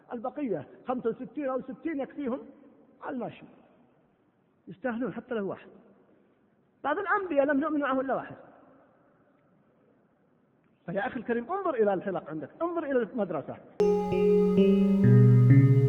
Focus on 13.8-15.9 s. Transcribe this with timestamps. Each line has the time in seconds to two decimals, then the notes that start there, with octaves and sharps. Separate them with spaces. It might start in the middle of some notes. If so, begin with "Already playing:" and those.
Already playing: F#3 G#4
14.12 F#3
14.57 G3
15.04 B2
15.50 C#3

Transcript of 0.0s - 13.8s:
البقية خمسة وستين أو ستين يكفيهم على الماشي. يستاهلون حتى له واحد. بعض الأنبياء لم نؤمن معه إلا واحد. فيا أخي الكريم انظر إلى الحلق عندك انظر إلى المدرسة.